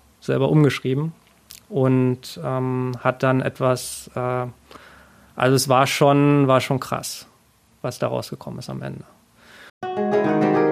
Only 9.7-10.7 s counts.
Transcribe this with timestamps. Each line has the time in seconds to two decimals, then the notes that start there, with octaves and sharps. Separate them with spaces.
9.83 F#4
9.97 G#3
10.11 G#3 C#4 E4 G#4
10.24 D#3 D#4 F#5
10.41 F#3 G3 C4
10.53 G4 G#4 A#4